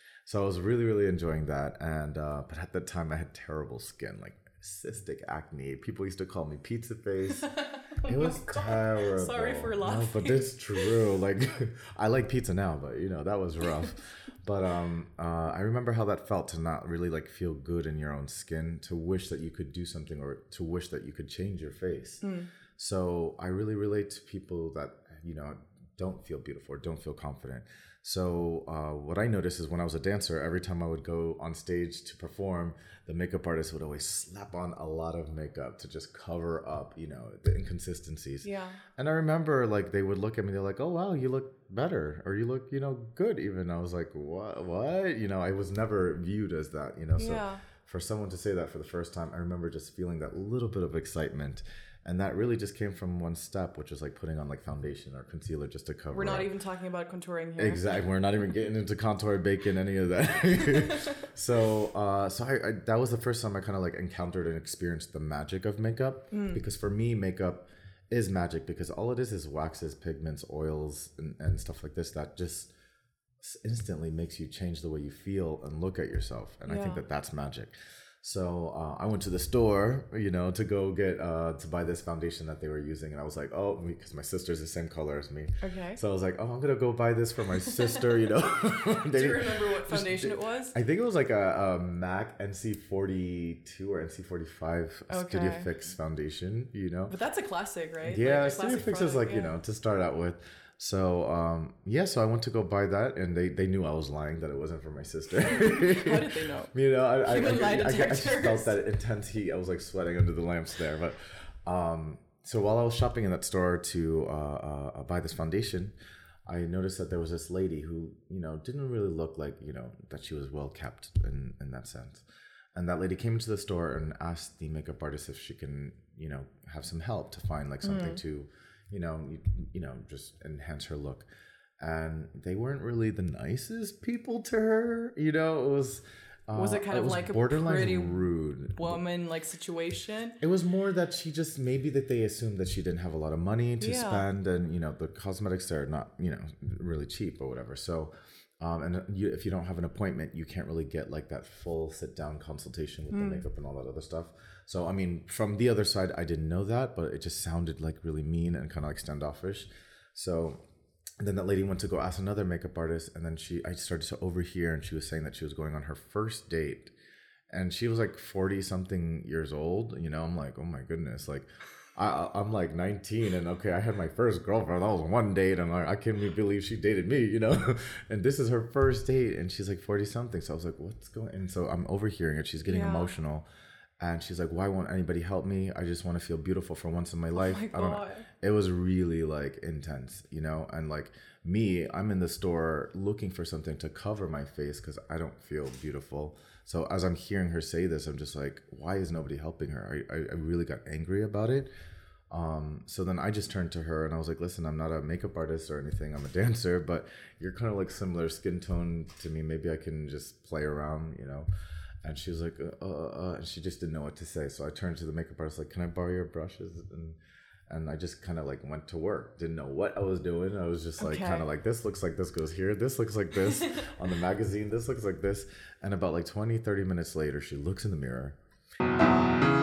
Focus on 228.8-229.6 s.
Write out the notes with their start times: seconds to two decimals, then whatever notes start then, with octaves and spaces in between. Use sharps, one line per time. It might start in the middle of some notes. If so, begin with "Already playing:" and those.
Already playing: F#1 E2 B2 F#3
228.99 F#1 E2 B2 F#3 E5
229.41 C#3 E3